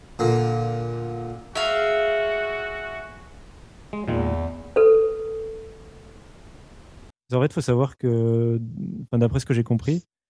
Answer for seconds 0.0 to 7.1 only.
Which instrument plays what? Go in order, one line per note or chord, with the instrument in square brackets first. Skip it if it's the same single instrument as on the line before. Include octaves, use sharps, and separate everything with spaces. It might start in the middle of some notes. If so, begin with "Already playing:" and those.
[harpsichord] A#2 D3
[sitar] G#3 [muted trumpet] F#4 [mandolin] E5 F5
[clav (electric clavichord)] G#3
[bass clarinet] E2 [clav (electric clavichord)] A#2 D#3 G#3
[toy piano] A4 B4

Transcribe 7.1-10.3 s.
En fait, faut savoir que, enfin, d'après ce que j'ai compris,